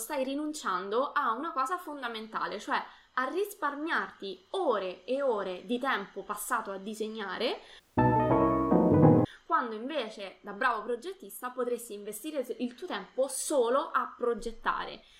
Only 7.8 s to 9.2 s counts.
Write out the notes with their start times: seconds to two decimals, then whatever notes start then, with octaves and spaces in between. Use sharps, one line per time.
7.97 C2 B2 D#4 A5 E6
8.16 A4 D#5
8.29 C2 C#4 E4 A#4 C#6
8.71 F3 F#3 A3 B3 D#4
8.91 G2 D3 D#3 B4
9.02 A#2 D#3 F#3 B3 C4 G#4